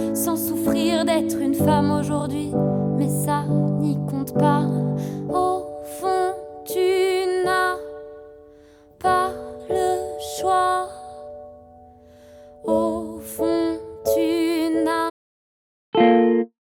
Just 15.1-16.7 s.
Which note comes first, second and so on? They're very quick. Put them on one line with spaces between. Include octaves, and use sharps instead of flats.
A4 F4 A#3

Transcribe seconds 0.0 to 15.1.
sans souffrir d'être une femme aujourd'hui, mais ça n'y compte pas. Au fond, tu n'as pas le choix.